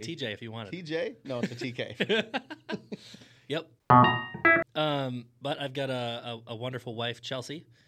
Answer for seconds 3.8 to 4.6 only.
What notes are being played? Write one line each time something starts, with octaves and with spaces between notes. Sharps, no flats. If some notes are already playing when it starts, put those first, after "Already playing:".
B2
A#5
E4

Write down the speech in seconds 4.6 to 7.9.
Um, but I've got a, a, a wonderful wife, Chelsea,